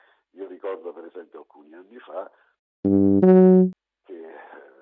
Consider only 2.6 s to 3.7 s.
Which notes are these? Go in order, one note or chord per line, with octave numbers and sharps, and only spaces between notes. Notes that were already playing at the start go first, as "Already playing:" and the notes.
G2
F#3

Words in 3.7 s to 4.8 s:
che eh,